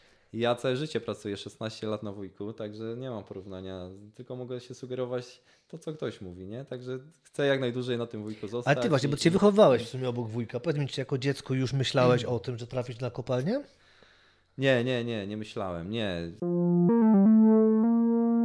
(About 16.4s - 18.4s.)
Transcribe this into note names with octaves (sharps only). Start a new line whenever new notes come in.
F3
A#3
A3
G3
A3
A#3